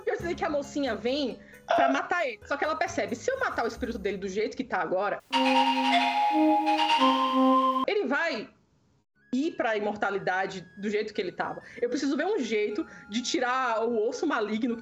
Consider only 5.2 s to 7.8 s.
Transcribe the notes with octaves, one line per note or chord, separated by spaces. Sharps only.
C4 A#5
G#5
A#5
A#5
G#5
A#5
F5
G#5
D#4
G#5
A#5
A#5
C4 C6
C4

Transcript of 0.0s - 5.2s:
quero dizer que a mocinha vem pra matar ele. Só que ela percebe: se eu matar o espírito dele do jeito que tá agora,